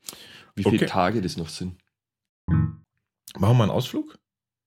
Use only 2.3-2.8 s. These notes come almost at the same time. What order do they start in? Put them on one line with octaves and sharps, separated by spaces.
F2 D#3 A2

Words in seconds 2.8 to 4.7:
Machen wir mal einen Ausflug?